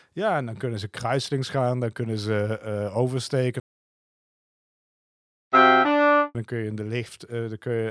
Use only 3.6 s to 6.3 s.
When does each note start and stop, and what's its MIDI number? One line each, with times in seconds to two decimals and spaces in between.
5.54 5.82 48
5.54 5.82 66
5.54 5.82 76
5.54 5.82 77
5.54 5.82 79
5.85 6.22 62